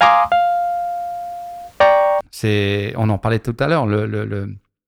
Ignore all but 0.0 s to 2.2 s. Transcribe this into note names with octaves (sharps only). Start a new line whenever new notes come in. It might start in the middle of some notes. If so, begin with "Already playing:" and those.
F5 G#5 A#5 C6 D6 D#6
F5
D5 G5 A#5 C#6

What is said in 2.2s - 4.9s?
C'est, on en parlait tout à l'heure, le, le,